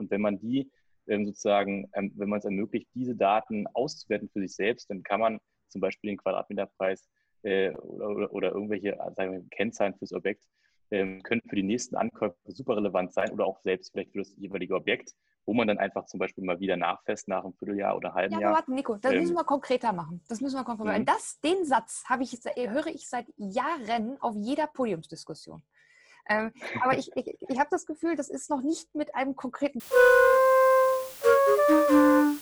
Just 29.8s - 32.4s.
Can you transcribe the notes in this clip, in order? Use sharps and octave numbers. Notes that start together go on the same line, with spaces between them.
B4 C5
A#4 C#5
G#4
D5
D#4
D4 C5